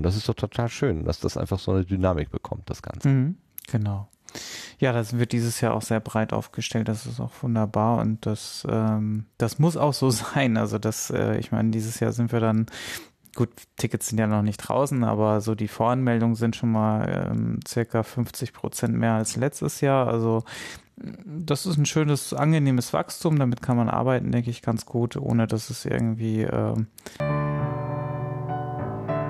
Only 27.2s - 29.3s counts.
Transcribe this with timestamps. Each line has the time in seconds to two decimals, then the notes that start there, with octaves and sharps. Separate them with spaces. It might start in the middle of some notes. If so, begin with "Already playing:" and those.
Already playing: D2 D5
27.29 D3
27.59 E1
27.88 D3
28.19 E1
28.49 D3 F#5
28.79 A1
29.08 D3 E5